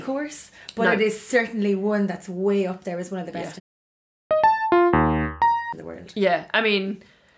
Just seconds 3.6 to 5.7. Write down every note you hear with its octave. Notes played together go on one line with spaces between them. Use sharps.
D#5
A5
F4
D#2
A#5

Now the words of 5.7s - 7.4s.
in the world. Yeah, I mean,